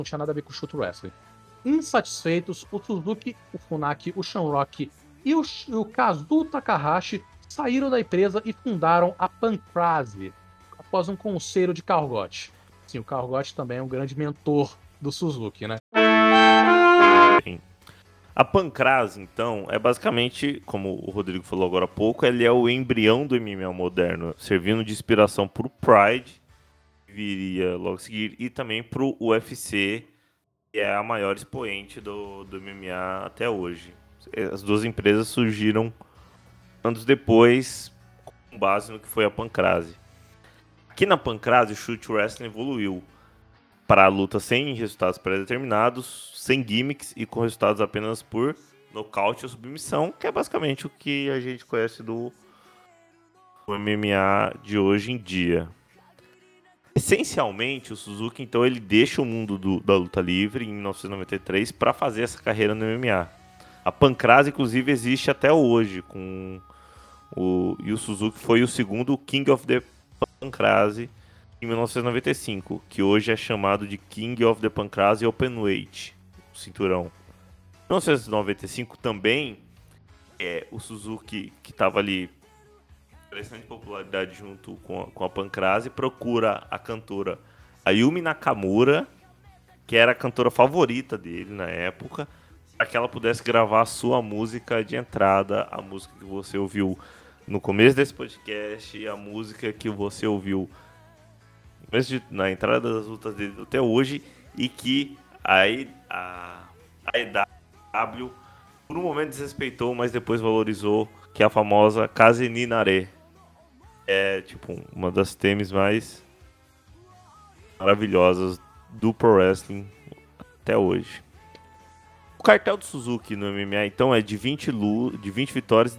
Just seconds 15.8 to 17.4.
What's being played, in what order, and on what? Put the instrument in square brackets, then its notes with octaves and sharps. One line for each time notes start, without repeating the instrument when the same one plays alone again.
[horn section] A3 E4 A4
[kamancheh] G5
F4
[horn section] G2 G#3 C6